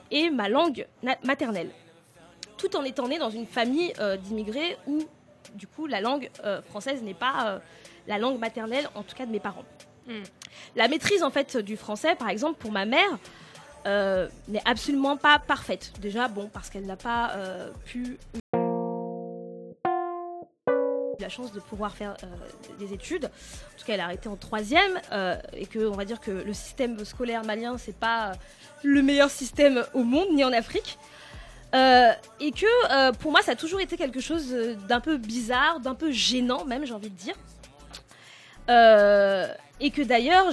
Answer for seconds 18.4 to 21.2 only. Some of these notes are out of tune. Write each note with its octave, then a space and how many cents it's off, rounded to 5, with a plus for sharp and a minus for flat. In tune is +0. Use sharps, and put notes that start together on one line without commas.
F3 +0 A#3 +0
F4 +0 F#5 +0
C#4 +0 B4 +0 D5 +0